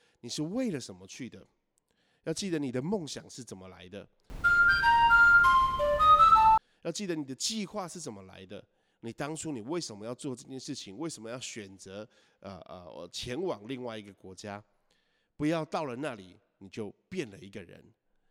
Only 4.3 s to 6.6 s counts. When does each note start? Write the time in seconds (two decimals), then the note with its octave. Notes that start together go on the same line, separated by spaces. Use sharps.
4.44 F6
4.68 G6
4.83 A#5
5.10 F6
5.44 C6
5.79 D5
5.99 D#6
6.18 E6
6.35 A5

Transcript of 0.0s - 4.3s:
你是为了什么去的？要记得你的梦想是怎么来的？